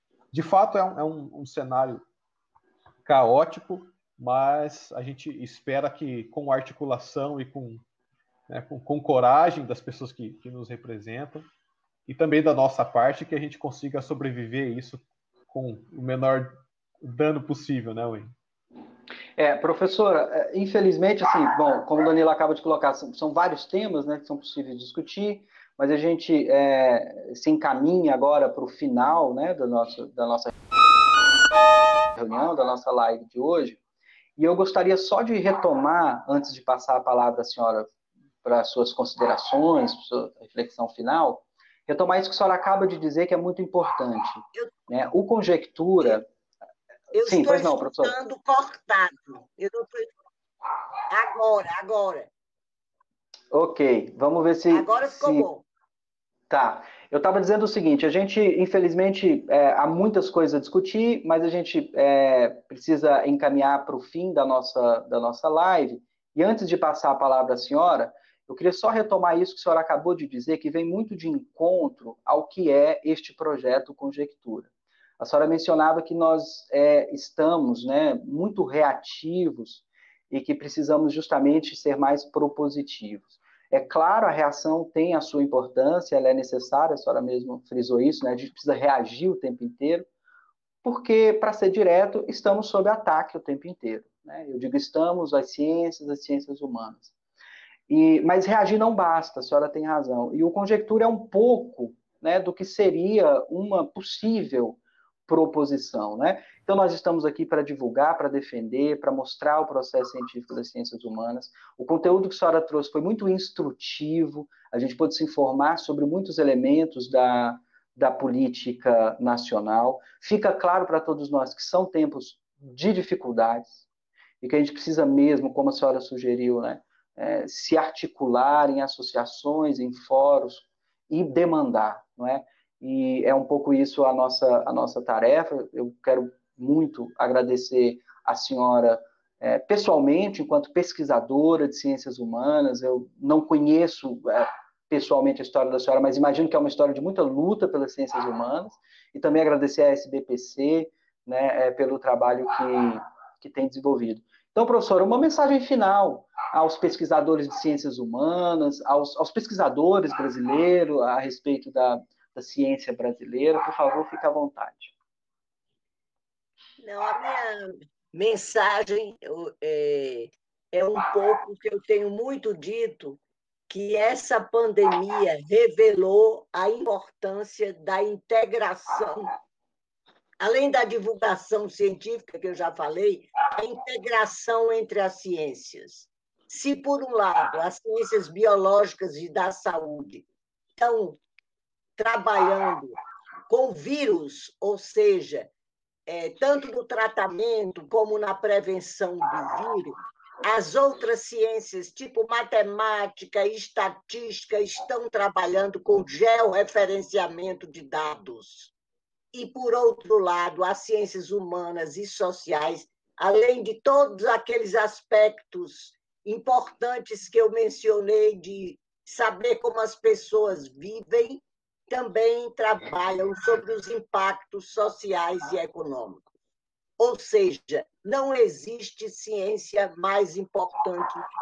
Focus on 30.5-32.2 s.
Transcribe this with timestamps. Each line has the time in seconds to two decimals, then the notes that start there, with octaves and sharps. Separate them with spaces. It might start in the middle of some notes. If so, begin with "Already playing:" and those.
30.74 D#6 E6
31.16 F#6
31.52 D#5 A5